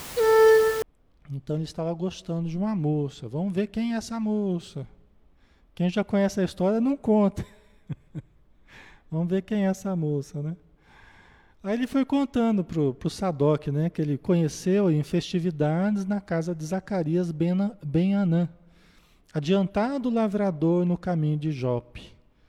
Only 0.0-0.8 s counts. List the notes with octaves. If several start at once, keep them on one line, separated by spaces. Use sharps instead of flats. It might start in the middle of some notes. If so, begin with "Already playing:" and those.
B4
A4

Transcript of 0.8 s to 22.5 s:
Então ele estava gostando de uma moça. Vamos ver quem é essa moça. Quem já conhece a história não conta. Vamos ver quem é essa moça, né? Aí ele foi contando para o Sadoc, né, que ele conheceu em festividades na casa de Zacarias ben Anã, adiantado lavrador no caminho de Jope,